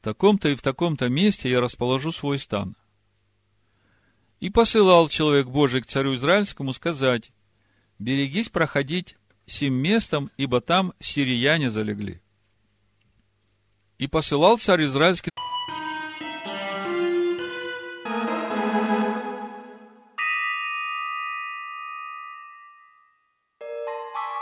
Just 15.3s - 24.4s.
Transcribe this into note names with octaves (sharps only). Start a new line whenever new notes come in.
B5
D#4
E5
G3
F4
B4
A3 A#3 G#5 D#6
D#4 E4 A#4 C5
G#3 A3 B3 G#4
D6 D#6 A#6 B6 D#7
A#4 D5
A5 C6 A#6
G#5 A5 C#6 D6 E6 B6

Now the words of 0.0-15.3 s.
таком-то и в таком-то месте я расположу свой стан. И посылал человек Божий к царю Израильскому сказать, берегись проходить сим местом, ибо там сирияне залегли. И посылал царь Израильский